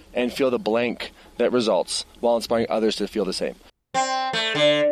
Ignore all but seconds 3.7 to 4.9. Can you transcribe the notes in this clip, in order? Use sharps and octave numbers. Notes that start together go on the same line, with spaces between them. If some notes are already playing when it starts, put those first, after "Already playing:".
C4
A3
D3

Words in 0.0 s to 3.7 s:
and feel the blank that results while inspiring others to feel the same.